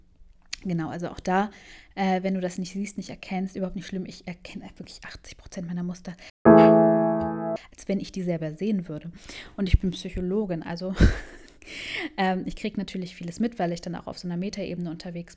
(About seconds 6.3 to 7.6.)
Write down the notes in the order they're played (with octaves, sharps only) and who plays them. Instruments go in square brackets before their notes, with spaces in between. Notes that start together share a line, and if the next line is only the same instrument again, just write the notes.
[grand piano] E3 A3 E4 G#4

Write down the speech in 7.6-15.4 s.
als wenn ich die selber sehen würde. Und ich bin Psychologin, also ähm, ich kriege natürlich vieles mit, weil ich dann auch auf so einer Metaebene unterwegs